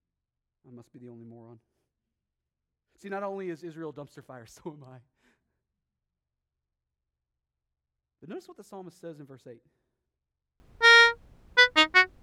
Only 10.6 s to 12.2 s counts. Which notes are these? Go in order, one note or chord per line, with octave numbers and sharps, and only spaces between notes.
A#4
B4
D#4
F#4